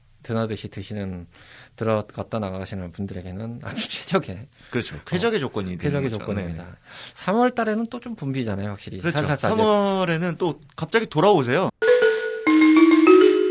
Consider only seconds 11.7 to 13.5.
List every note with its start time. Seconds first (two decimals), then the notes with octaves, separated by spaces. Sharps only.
11.82 A4
11.88 B4
12.02 A4
12.47 D#4
12.61 D#4
12.77 E4
12.91 D#4
13.07 F#4
13.21 G#4